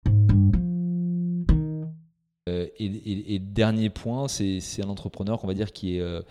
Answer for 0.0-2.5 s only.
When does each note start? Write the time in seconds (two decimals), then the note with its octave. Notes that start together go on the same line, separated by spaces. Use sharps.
0.06 G#2
0.29 G2
0.53 F3
1.49 D#3